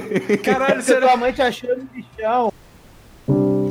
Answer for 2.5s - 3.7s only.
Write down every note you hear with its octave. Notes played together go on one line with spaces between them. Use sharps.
C3 G3 D4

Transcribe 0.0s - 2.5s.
Caralho, Porque será, tua mãe te achou no lixão.